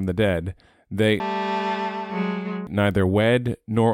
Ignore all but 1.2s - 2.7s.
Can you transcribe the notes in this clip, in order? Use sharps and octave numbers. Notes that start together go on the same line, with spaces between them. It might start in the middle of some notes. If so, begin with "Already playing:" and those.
Already playing: G3 A3
F#3 G#3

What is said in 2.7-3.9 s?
neither wed nor